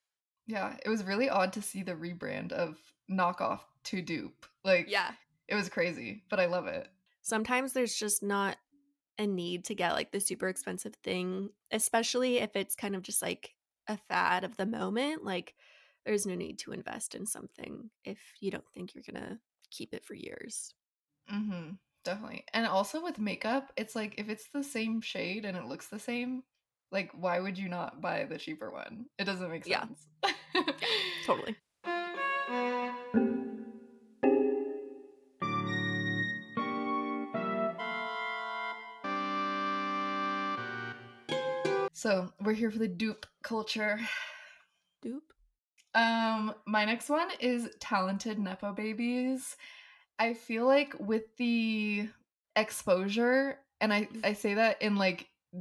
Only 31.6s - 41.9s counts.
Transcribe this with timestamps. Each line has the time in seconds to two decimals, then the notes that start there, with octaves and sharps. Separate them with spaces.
31.85 F4
32.17 C#5
32.50 B3
33.14 A3 A#3 C4 G4
34.23 C4 C#4 D#4 G4 G#4
35.42 A2 D3 F#3 D6
35.66 A#6
36.57 A#3 D4 G4 C#6
37.34 F3 G3 A#3 E5
37.79 A3 F5 B5 C6
39.04 G3 C4 D4 D5
40.57 A#2 F#4 G4
41.29 C5 G#5
41.65 G4 B4